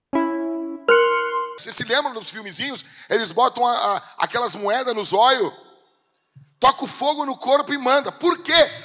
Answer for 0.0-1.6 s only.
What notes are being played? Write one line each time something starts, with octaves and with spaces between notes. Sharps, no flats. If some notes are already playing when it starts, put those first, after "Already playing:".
C#4 E4
A#4 C6 F6 F#6 C#7